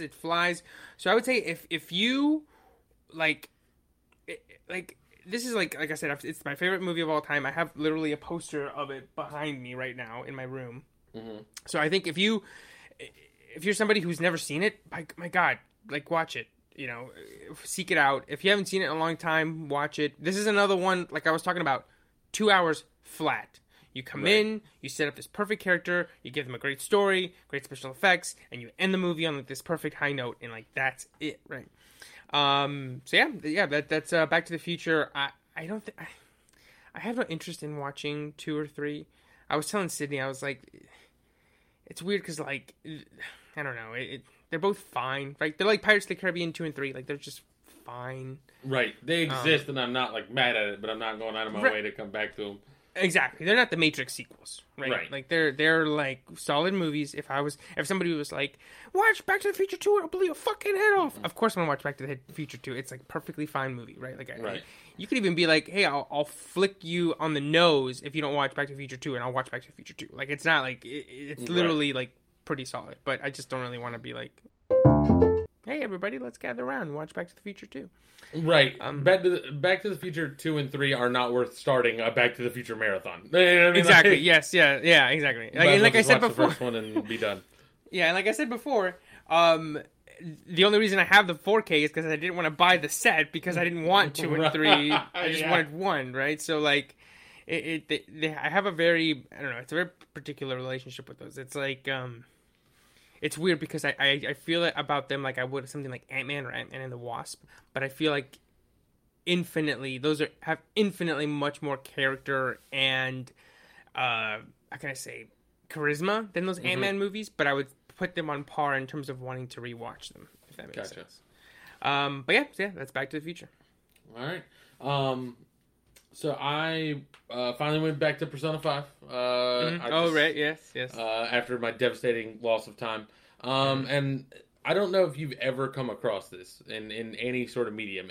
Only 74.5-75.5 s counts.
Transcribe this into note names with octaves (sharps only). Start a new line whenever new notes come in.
C5
D2
F2
A4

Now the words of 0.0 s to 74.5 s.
It flies. So I would say if if you like it, like this is like like I said, it's my favorite movie of all time. I have literally a poster of it behind me right now in my room. Mm-hmm. So I think if you if you're somebody who's never seen it, my, my God, like watch it. You know, seek it out. If you haven't seen it in a long time, watch it. This is another one like I was talking about, two hours flat. You come Right. in, you set up this perfect character, you give them a great story, great special effects, and you end the movie on like this perfect high note, and like that's it, right? Um. So yeah, yeah. That that's uh, Back to the Future. I I don't think I, I have no interest in watching two or three. I was telling Sydney, I was like, it's weird because like I don't know, it, it they're both fine, right? They're like Pirates of the Caribbean two and three, like they're just fine. Right. They exist, and I'm not like mad at it, but I'm not going out of my Right. way to come back to them. Exactly, they're not the Matrix sequels, right? Right. Like they're they're like solid movies. If I was if somebody was like, watch Back to the Future two, I'll blow your fucking head off. Mm-hmm. Of course, I'm gonna watch Back to the Future two. It's like perfectly fine movie, right? Like, I- Right. you could even be like, hey, I'll, I'll flick you on the nose if you don't watch Back to the Future two, and I'll watch Back to the Future two. Like, it's not like it, it's Right. literally like pretty solid. But I just don't really want to be like,